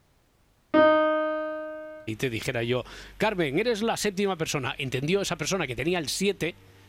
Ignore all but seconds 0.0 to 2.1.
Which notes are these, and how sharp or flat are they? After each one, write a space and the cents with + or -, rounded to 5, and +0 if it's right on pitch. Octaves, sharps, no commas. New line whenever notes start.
D#4 -10